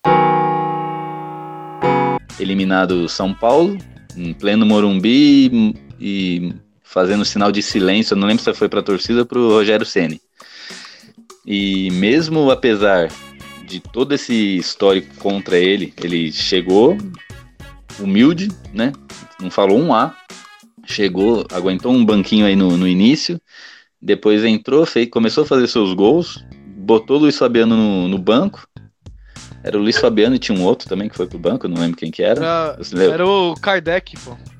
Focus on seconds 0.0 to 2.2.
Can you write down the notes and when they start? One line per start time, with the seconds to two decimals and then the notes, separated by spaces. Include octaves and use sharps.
0.05 D#3 F#3 B3 G#5
1.82 C#3 F#3 B3 G#5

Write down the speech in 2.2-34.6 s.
eliminado São Paulo em pleno Morumbi e, e fazendo sinal de silêncio, não lembro se foi para a torcida ou para o Rogério Ceni. E mesmo apesar de todo esse histórico contra ele, ele chegou humilde, né? Não falou um A, chegou, aguentou um banquinho aí no, no início, depois entrou, fez, começou a fazer seus gols, botou o Luiz Fabiano no, no banco. Era o Luiz Fabiano e tinha um outro também que foi pro banco, não lembro quem que era. Era, era o Kardec, pô.